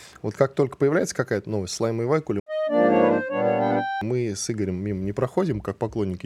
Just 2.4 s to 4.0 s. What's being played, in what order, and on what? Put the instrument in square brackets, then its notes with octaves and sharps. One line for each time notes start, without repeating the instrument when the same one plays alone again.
[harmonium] D#5
G#2 F3 A#3 D4 D5
C#5
B4
C5
A#2 G3 B3 D4 C#5
C#5
G5
F#5
G5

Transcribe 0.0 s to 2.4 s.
Вот как только появляется какая-то новость с Лаймой Вайкуле,